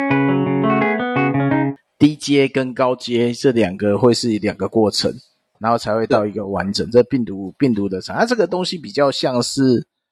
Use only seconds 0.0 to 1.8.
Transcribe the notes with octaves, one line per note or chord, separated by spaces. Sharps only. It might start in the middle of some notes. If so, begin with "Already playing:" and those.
Already playing: C#4
C#3 B4
F#3
C#3
A3
F#4
B3 G#4
B3
C#3 F#4
C#3
C#4
C#3 D#4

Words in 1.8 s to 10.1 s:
低阶跟高阶这两个会是两个过程，然后才会到一个完整。这病毒病毒的产，它这个东西比较像是